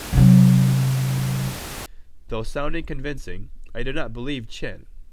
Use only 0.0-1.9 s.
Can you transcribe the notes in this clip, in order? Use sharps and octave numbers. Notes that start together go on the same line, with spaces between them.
C3 F#3